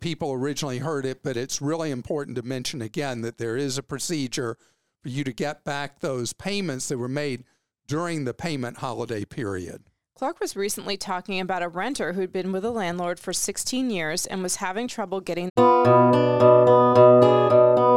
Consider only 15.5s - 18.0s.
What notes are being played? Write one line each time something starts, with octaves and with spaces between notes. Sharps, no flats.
B3 F4
B2
D4
B2
B3
B2
D4 G#4
B2
B3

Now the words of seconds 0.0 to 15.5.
people originally heard it, but it's really important to mention again that there is a procedure for you to get back those payments that were made during the payment holiday period. Clark was recently talking about a renter who'd been with a landlord for 16 years and was having trouble getting